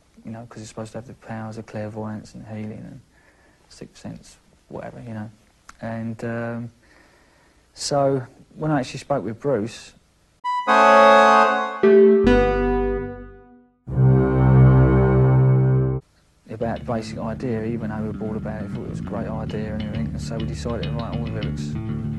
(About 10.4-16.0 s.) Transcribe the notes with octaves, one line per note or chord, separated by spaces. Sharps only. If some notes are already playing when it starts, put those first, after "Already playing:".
B5
A3 C#4 C5 C#5 F#5 D#6
A3 G4
G1 B3
C2 C3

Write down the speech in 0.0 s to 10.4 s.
you know, because it's supposed to have the powers of clairvoyance and healing and sixth sense, whatever, you know. And um, so when I actually spoke with Bruce